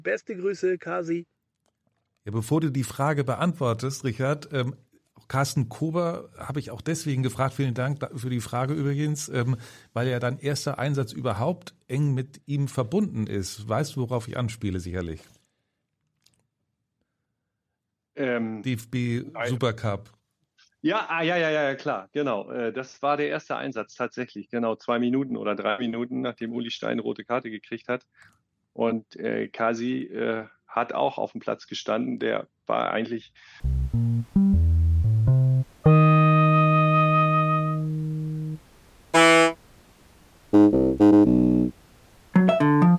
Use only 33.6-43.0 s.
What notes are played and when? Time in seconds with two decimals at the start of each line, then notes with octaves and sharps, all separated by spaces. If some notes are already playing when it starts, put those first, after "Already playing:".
33.64 C2
33.93 A#2
34.36 G3
34.53 E2
35.04 A2
35.27 C3
35.86 D#3 D#5
39.14 E3
40.53 G#2
40.72 C2
41.00 G#2
41.12 G#2
41.25 B1
42.36 F#3
42.49 E5
42.60 D3
42.82 F3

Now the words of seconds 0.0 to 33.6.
Beste Grüße, Kasi. Ja, bevor du die Frage beantwortest, Richard, ähm, Carsten Kober habe ich auch deswegen gefragt, vielen Dank für die Frage übrigens, ähm, weil ja dein erster Einsatz überhaupt eng mit ihm verbunden ist. Weißt du, worauf ich anspiele, sicherlich? Ähm, DFB Supercup. Ja, ah, ja, ja, ja, klar, genau. Äh, das war der erste Einsatz tatsächlich, genau, zwei Minuten oder drei Minuten, nachdem Uli Stein rote Karte gekriegt hat. Und äh, Kasi äh, hat auch auf dem Platz gestanden. Der war eigentlich